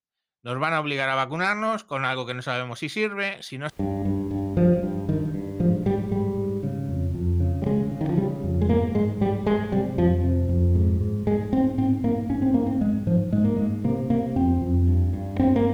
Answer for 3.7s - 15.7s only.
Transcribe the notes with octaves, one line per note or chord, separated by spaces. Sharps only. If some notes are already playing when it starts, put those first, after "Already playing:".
G2
G2
G2
G2 F3
G2
G2 D#3
G2
G#2 F3
G#2 G3
G#2 G3
G#2
C#3
F2
F2
C#3
G3
C#3 G#3
C#3
D#3
F3
C#3 G3
F2
G#3
G#2 A#3
G#2 G#3
G#2 G3
G#2 G#3
C3 G3
F2 F3
C3
F2
G#2
G#2
G#2 G#3
G#2 C4
G#2 C4
G#2 A#3
G#2 C#4
C4
G#2 A#3
C4
G#2 G#3
G#2 F3
G#2 G#3
A#3
G#2 G#3
C3 A#3
C3 A#3
F2 C4
F2
G2
G2
G2 C4
A#3